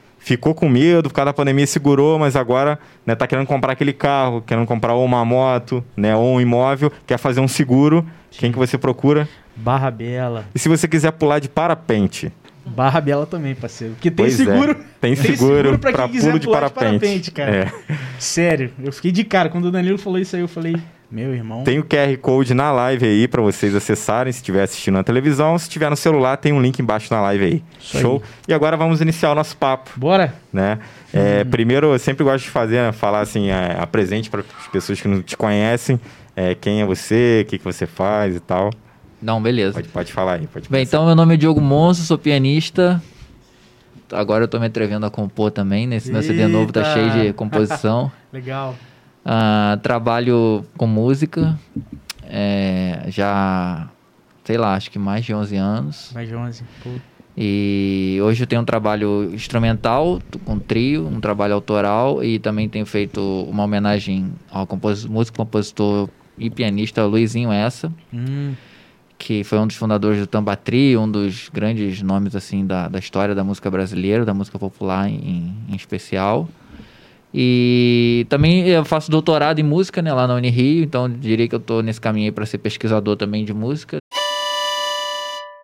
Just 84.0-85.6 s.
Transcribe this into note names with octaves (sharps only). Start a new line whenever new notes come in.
D5 B5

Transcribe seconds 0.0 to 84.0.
ficou com medo por causa da pandemia, segurou, mas agora né, tá querendo comprar aquele carro, querendo comprar ou uma moto, né, ou um imóvel, quer fazer um seguro. Quem que você procura? Barra Bela. E se você quiser pular de parapente, Barra Bela também, parceiro. Porque tem pois é. seguro. É. Tem, tem seguro, seguro pra, pra pulo de parapente. de parapente, cara. É. Sério, eu fiquei de cara. Quando o Danilo falou isso aí, eu falei, meu irmão. Tem o QR Code na live aí para vocês acessarem se estiver assistindo na televisão. Se estiver no celular, tem um link embaixo na live aí. Isso Show? Aí. E agora vamos iniciar o nosso papo. Bora! Né? É, hum. Primeiro, eu sempre gosto de fazer, né, falar assim, é, apresente para as pessoas que não te conhecem. É, quem é você, o que, que você faz e tal. Não, beleza. Pode, pode falar aí. Pode Bem, então meu nome é Diogo Monso, sou pianista. Agora eu tô me atrevendo a compor também. Nesse Eita. meu CD novo tá cheio de composição. Legal. Uh, trabalho com música. É, já, sei lá, acho que mais de 11 anos. Mais de 11, pô. E hoje eu tenho um trabalho instrumental com trio, um trabalho autoral e também tenho feito uma homenagem ao compos músico, compositor e pianista Luizinho Essa. Hum que foi um dos fundadores do Tambatri, um dos grandes nomes assim da, da história da música brasileira, da música popular em, em especial. E também eu faço doutorado em música né, lá na Unirio, então diria que eu estou nesse caminho aí para ser pesquisador também de música.